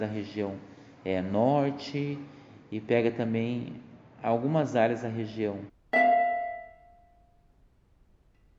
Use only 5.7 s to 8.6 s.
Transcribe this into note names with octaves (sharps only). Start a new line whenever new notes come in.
E5 F5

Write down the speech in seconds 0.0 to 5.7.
da região é, norte e pega também algumas áreas da região